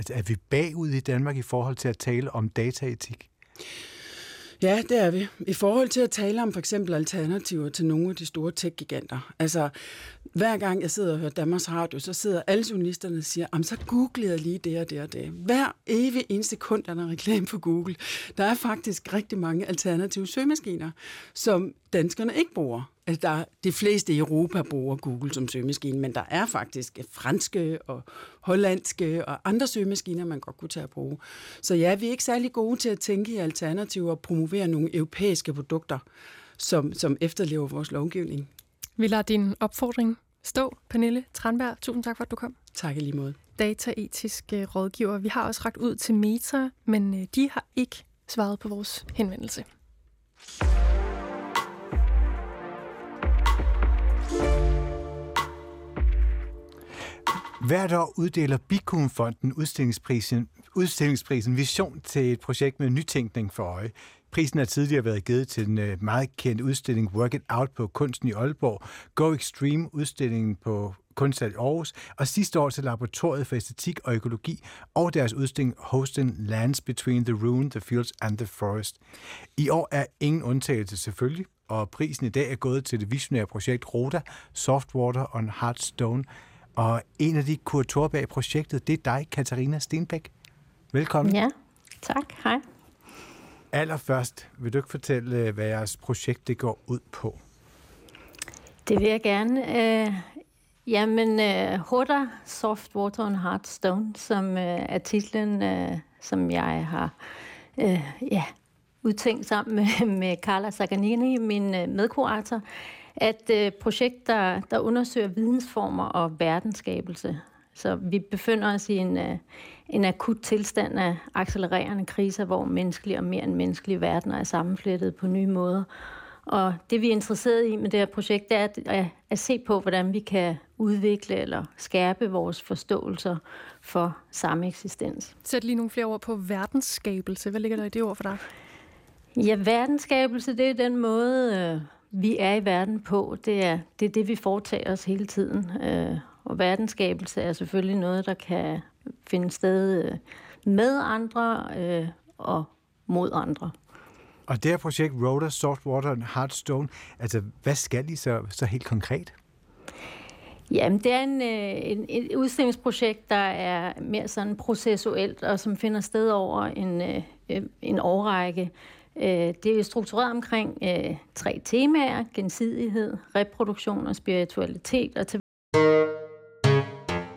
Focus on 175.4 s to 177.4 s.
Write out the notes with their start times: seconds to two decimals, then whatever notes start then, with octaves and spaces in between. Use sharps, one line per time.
175.74 D#3
176.64 C#3
177.09 F2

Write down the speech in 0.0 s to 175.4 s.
Er, vi bagud i Danmark i forhold til at tale om dataetik? Ja, det er vi. I forhold til at tale om for eksempel alternativer til nogle af de store tech-giganter. Altså, hver gang jeg sidder og hører Danmarks Radio, så sidder alle journalisterne og siger, så googlede jeg lige det og det og det. Hver evig en sekund er der reklame for Google. Der er faktisk rigtig mange alternative søgemaskiner, som danskerne ikke bruger. Altså, der, de fleste i Europa bruger Google som søgemaskine, men der er faktisk franske og hollandske og andre søgemaskiner, man godt kunne tage at bruge. Så ja, vi er ikke særlig gode til at tænke i alternativer og promovere nogle europæiske produkter, som, som efterlever vores lovgivning. Vi lader din opfordring stå, Pernille Tranberg. Tusind tak for, at du kom. Tak i lige måde. Dataetisk rådgiver. Vi har også ret ud til Meta, men øh, de har ikke svaret på vores henvendelse. Hvert år uddeler Bikumfonden udstillingsprisen, udstillingsprisen Vision til et projekt med nytænkning for øje. Prisen har tidligere været givet til den øh, meget kendte udstilling Work It Out på Kunsten i Aalborg, Go Extreme udstillingen på Kunsthal i Aarhus, og sidste år til Laboratoriet for Æstetik og Økologi og deres udstilling Hosting Lands Between the Ruin, the Fields and the Forest. I år er ingen undtagelse selvfølgelig, og prisen i dag er gået til det visionære projekt Roda, Softwater on Hard Stone, og en af de kuratorer bag projektet, det er dig, Katarina Stenbæk. Velkommen. Ja, tak. Hej. Allerførst, vil du ikke fortælle, hvad jeres projekt det går ud på? Det vil jeg gerne. Øh, jamen, øh, Hutter, Soft Water and Hard Stone, som øh, er titlen, øh, som jeg har øh, ja, udtænkt sammen med, med Carla Saganini, min øh, medkurator, at øh, projekt, der, der undersøger vidensformer og verdensskabelse. Så vi befinder os i en, øh, en akut tilstand af accelererende kriser, hvor menneskelig og mere end menneskelig verden er sammenflettet på nye måder. Og det vi er interesseret i med det her projekt, det er at, at, at se på, hvordan vi kan udvikle eller skærpe vores forståelser for samme eksistens. Sæt lige nogle flere ord på verdensskabelse. Hvad ligger der i det ord for dig? Ja, verdensskabelse, det er den måde, øh, vi er i verden på. Det er, det er det, vi foretager os hele tiden. Øh, og verdensskabelse er selvfølgelig noget, der kan finde sted øh, med andre øh, og mod andre. Og det her projekt, Rhoda, Saltwater and Heartstone, altså hvad skal I så, så helt konkret? Jamen, det er en, en, et udstillingsprojekt, der er mere sådan processuelt, og som finder sted over en, en årrække. Øh, det er jo struktureret omkring øh, tre temaer, gensidighed, reproduktion og spiritualitet, og til